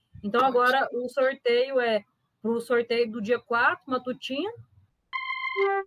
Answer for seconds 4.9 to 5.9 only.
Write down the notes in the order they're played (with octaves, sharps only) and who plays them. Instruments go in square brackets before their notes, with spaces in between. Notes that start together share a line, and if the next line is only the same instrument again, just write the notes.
[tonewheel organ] C6
[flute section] G4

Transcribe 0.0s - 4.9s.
Então, agora o sorteio é para o sorteio do dia 4, matutino,